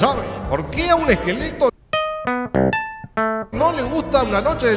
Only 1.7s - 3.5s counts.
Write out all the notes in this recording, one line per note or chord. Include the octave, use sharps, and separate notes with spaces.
D#5
B3
C2
A5
A3